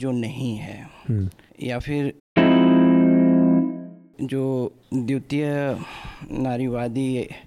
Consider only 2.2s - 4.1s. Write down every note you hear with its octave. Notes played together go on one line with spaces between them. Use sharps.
F3 G#3 C4 D#4 E4